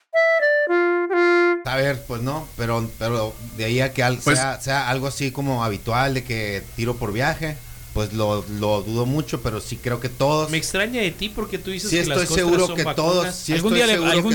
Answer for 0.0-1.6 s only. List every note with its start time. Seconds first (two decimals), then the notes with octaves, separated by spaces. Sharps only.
0.14 E5
0.41 D5
0.68 F4
1.09 G4
1.13 F4